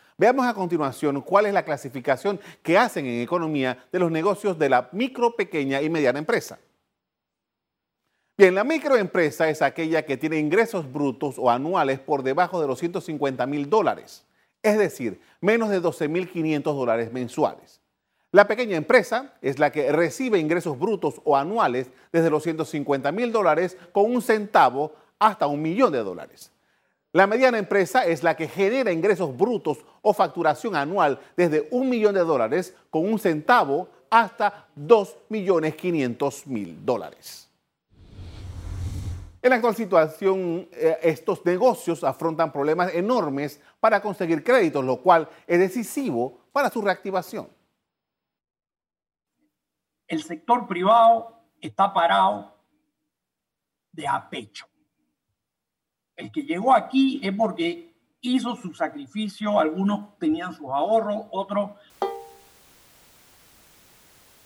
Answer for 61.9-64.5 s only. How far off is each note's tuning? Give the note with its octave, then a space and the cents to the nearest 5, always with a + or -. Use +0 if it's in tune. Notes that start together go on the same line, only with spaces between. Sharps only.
G4 +20 A#4 -20